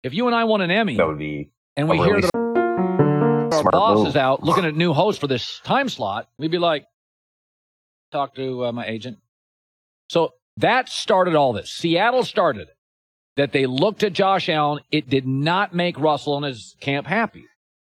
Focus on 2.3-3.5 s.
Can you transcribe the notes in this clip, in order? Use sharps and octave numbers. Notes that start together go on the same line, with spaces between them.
A#3
F4
F#3
D3
A#3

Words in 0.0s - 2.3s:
If you and I won an Emmy, That would be and we a hear that